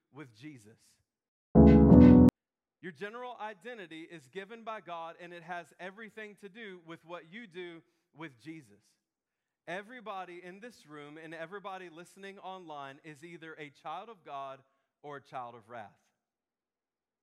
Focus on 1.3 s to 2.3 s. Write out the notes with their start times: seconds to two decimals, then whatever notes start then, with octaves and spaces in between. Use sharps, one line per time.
1.55 D2 C#3 E3 G#3
1.89 E2 B2 F#3 B3 D4